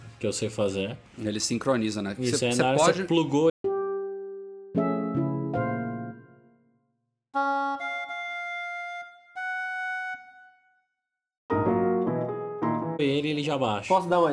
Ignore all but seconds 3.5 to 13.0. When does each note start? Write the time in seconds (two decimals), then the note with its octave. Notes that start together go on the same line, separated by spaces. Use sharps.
3.64 G4
4.75 F3 A3 C#4 G#4 E5
5.15 C#3 E4
5.54 A#2 C5 F5
7.35 C#4
7.80 F5
8.09 F5
9.36 F#5
11.50 A#1 G#2 D#4 A#4 A#5 D#6
11.66 F#3 A#3 F4
12.06 B2 E3 E4 D#5
12.29 G#4
12.62 A#2 D#3 E4 A#5 C6
12.82 E3